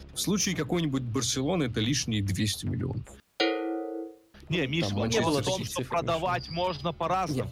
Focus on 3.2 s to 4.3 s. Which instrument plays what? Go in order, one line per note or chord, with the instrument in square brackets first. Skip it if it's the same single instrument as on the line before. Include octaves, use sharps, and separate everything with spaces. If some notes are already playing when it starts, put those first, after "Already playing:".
[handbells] E4 A4 A#4 C5 C#5 F#5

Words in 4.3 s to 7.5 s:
Не, Миш, Там не было в том, что продавать можно по-разному.